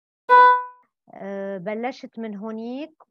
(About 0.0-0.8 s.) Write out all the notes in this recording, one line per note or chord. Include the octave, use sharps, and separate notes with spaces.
B4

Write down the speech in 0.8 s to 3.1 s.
آه، بلشت من هونيك